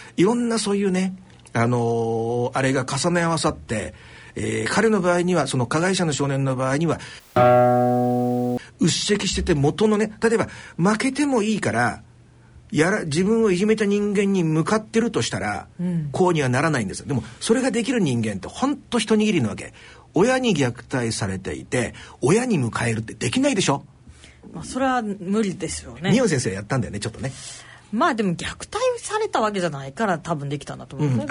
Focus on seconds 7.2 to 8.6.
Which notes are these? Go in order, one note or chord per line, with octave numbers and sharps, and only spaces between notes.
B2